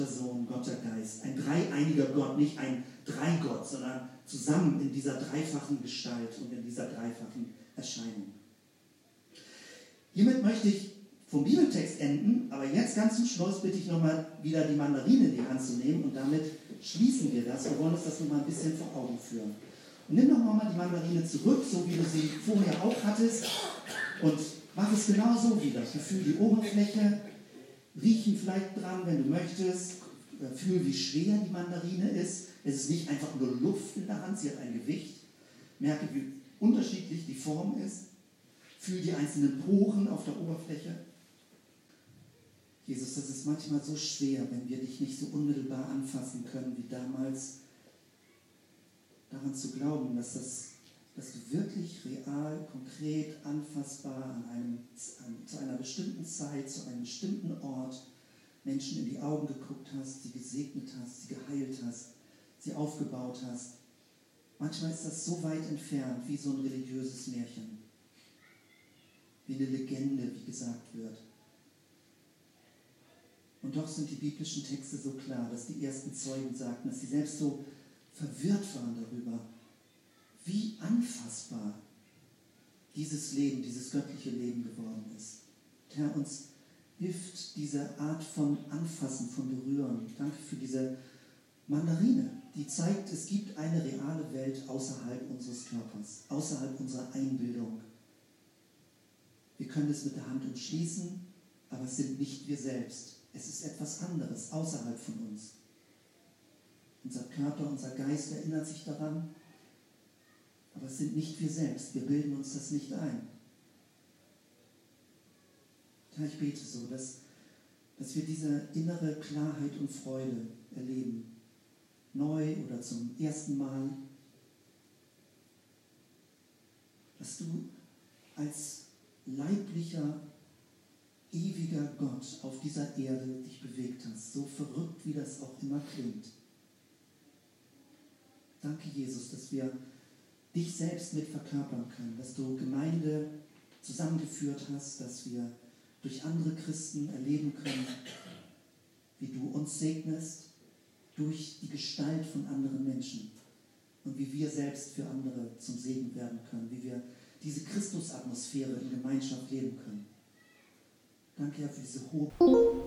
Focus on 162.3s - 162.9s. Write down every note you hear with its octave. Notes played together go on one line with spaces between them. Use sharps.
F4
C4
A#4